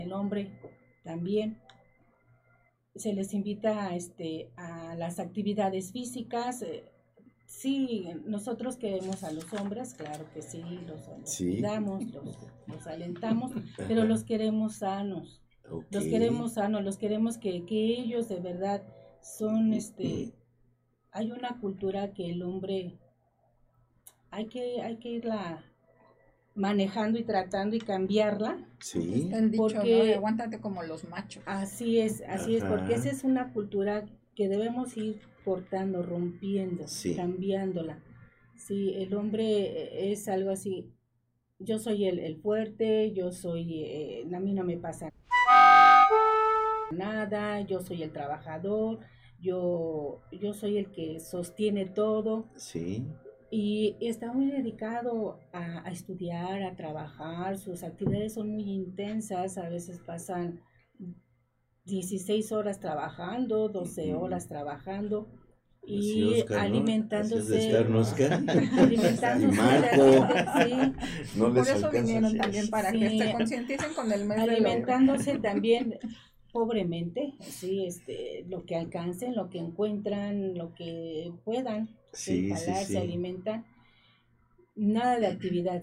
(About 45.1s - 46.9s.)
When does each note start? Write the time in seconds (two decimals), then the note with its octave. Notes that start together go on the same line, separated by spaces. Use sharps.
45.30 B5
45.47 F#5 G5 D#6
46.10 A4